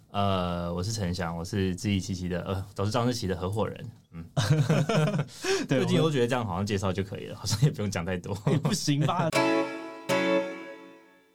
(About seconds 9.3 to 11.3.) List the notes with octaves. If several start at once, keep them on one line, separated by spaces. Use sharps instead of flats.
F#3 C#4 E4 A4
F#3 C#4 E4 A4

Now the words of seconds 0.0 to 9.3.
呃，我是陈翔，我是志祺七七的呃，我是张志奇的合伙人。嗯，最近我觉得这样好像介绍就可以了，好像也不用讲太多。也不行吧？